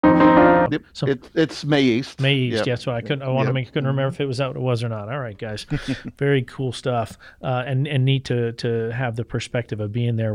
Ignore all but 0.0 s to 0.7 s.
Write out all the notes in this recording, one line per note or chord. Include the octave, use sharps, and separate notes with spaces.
F2 D#3 C4 D#4
C4 D#4
D4 F4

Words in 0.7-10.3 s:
Yep, some, it, it's MAE-East. May East. Yep. Yeah, so I couldn't. I want yep. to make couldn't remember if it was out it was or not. All right, guys, very cool stuff, uh, and and neat to to have the perspective of being there